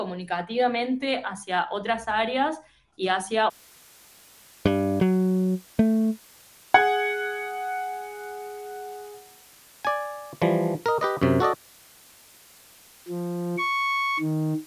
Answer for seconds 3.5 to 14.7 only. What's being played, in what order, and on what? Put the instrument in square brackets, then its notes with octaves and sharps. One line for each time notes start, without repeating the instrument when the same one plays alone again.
[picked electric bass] G2
F#3
A3
[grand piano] G#4 F#5 G#6
[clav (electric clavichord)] D5 G#5
E3 F3 G3
A#4 D#5
G4 B4 D#5
F#2 C3
F#4 A4 D5 D#5
[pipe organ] F3
C#6
D#3